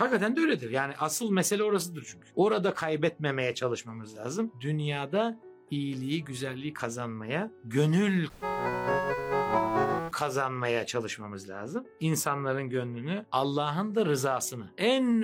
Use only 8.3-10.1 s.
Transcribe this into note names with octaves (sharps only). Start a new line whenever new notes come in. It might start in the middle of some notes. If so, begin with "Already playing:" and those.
F#3 G#4
B2
B4
F#3
C#3 C#5
C#3
B4
C#3
F#3 G#4
A2
E4
A2
C#3 F#4
E3